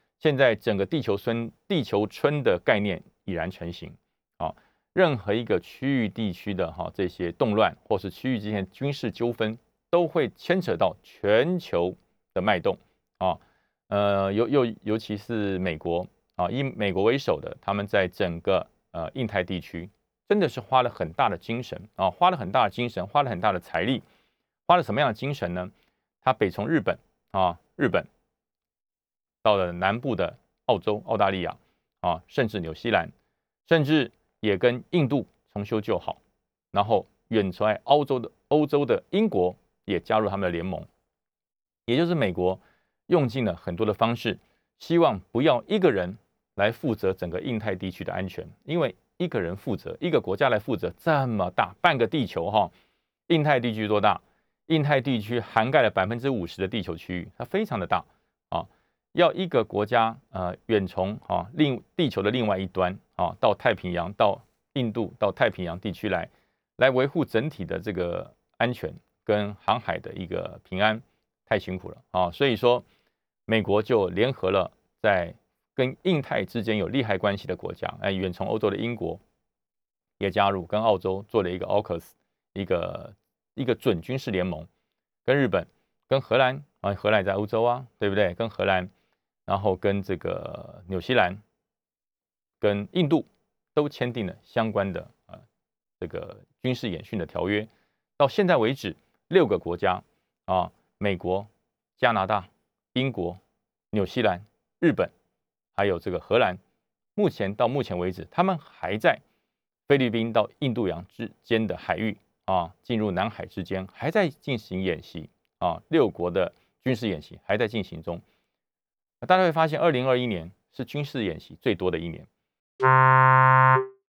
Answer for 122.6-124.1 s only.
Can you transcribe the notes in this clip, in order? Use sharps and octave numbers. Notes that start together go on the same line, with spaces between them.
C3